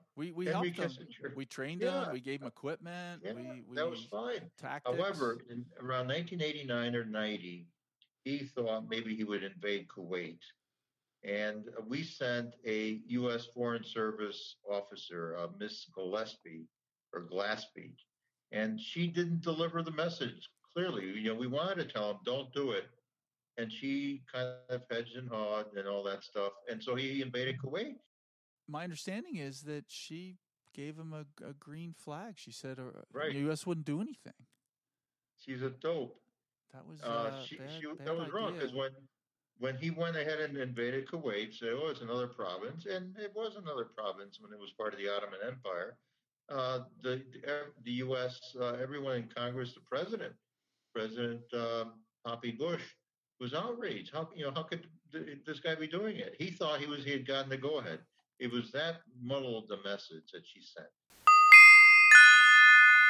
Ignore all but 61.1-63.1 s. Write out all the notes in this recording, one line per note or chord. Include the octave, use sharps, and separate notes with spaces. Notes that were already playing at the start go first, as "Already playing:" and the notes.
D#6
C7 D#7
F#6 A6